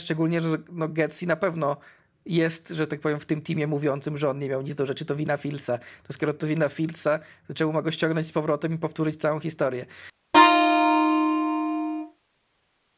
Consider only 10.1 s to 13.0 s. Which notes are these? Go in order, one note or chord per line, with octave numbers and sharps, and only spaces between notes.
D#4 F4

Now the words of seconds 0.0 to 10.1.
Szczególnie, że no, Getsi na pewno jest, że tak powiem, w tym teamie mówiącym, że on nie miał nic do rzeczy, to wina Fieldsa. To skoro to wina Fieldsa, to czemu ma go ściągnąć z powrotem i powtórzyć całą historię?